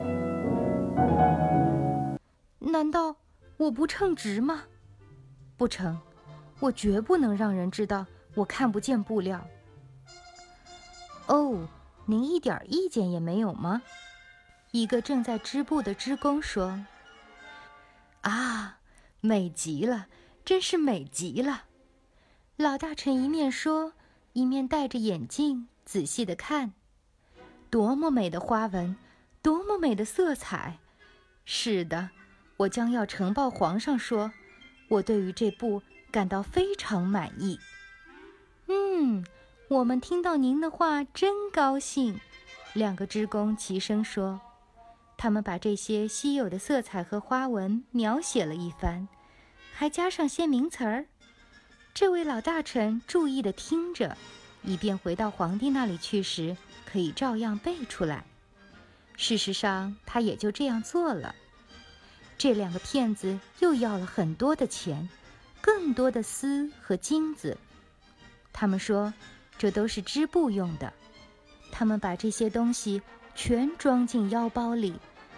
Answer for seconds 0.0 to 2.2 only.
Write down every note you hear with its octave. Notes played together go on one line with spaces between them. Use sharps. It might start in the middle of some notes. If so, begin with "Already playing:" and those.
Already playing: F#2 E3 B3 E4 E5
C#2 B2 F#3 A#3 C#4
E1 E2 D#3 A#3 F#5
G#5
D#5 F#5
E2 C#3 G#3 C#4 E4